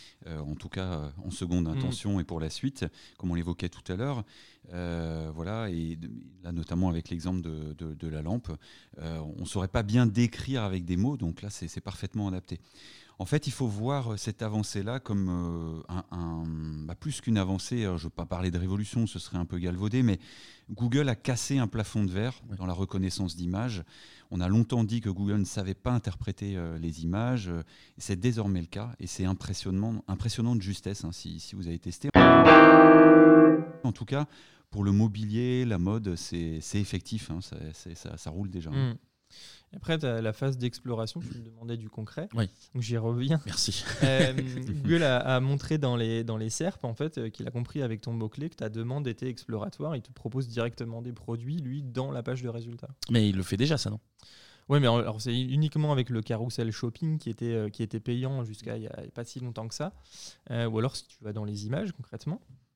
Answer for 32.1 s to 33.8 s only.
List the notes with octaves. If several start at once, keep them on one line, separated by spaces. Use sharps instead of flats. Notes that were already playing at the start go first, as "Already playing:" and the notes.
F#2 B2 D#3 E3
D#3 E3 C4 G4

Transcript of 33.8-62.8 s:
En tout cas, pour le mobilier, la mode, c'est effectif, hein, ça, roule déjà. Mmh. Après, tu as la phase d'exploration, tu me demandais du concret. Oui. Donc j'y reviens. Merci. Euh, Google a, montré dans les, dans les SERP, en fait, euh, qu'il a compris avec ton mot-clé que ta demande était exploratoire. Il te propose directement des produits, lui, dans la page de résultats. Mais il le fait déjà, ça, non? Oui, mais alors c'est uniquement avec le carousel shopping qui était, euh, qui était payant jusqu'à il n'y a pas si longtemps que ça. ou alors si tu vas dans les images concrètement.